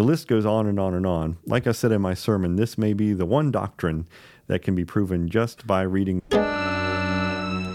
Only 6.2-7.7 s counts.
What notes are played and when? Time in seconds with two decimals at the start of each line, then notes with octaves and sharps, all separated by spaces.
6.32 F#2 G#3 B3 D4 G#4 E6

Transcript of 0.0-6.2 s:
list goes on and on and on. Like I said in my sermon, this may be the one doctrine that can be proven just by reading